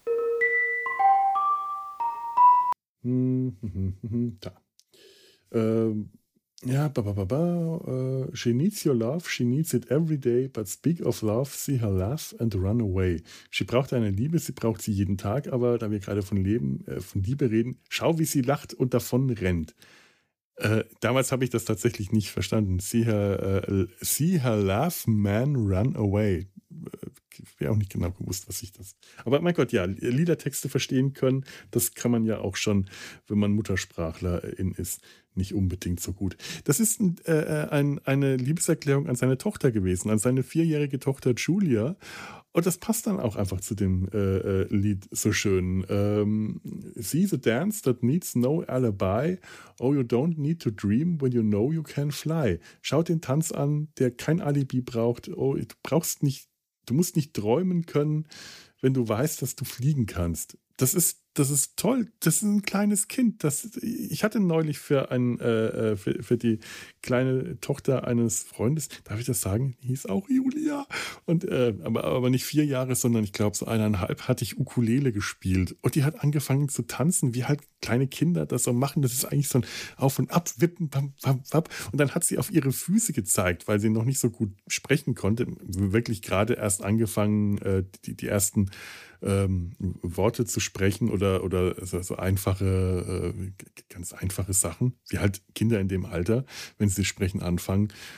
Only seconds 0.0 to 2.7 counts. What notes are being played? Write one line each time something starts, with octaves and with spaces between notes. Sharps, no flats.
A#4
A#4
B6
C6
G5
D6
A#5
B5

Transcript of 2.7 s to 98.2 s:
Hm, hm, hm da. Ähm, ja, ba, ba, ba, ba. Uh, she needs your love, she needs it every day, but speak of love, see her laugh and run away. Sie braucht deine Liebe, sie braucht sie jeden Tag, aber da wir gerade von Leben, äh, von Liebe reden, schau, wie sie lacht und davon rennt. Äh, damals habe ich das tatsächlich nicht verstanden. See her, uh, see her laugh, man, run away. Ich wäre auch nicht genau gewusst, was ich das. Aber mein Gott, ja, Liedertexte verstehen können, das kann man ja auch schon, wenn man Muttersprachlerin ist nicht unbedingt so gut. Das ist äh, ein, eine Liebeserklärung an seine Tochter gewesen, an seine vierjährige Tochter Julia. Und das passt dann auch einfach zu dem äh, äh, Lied so schön. Ähm, See the dance that needs no alibi. Oh, you don't need to dream when you know you can fly. Schaut den Tanz an, der kein Alibi braucht. Oh, du brauchst nicht, du musst nicht träumen können, wenn du weißt, dass du fliegen kannst. Das ist das ist toll. Das ist ein kleines Kind. Das, ich hatte neulich für, ein, äh, äh, für, für, die kleine Tochter eines Freundes, darf ich das sagen? Die hieß auch Julia. Und, äh, aber, aber nicht vier Jahre, sondern ich glaube so eineinhalb hatte ich Ukulele gespielt. Und die hat angefangen zu tanzen, wie halt kleine Kinder das so machen. Das ist eigentlich so ein Auf- und Abwippen. Bam, bam, bam. Und dann hat sie auf ihre Füße gezeigt, weil sie noch nicht so gut sprechen konnte. Wirklich gerade erst angefangen, äh, die, die ersten ähm, Worte zu sprechen oder, oder so, so einfache, äh, ganz einfache Sachen, wie halt Kinder in dem Alter, wenn sie sprechen anfangen,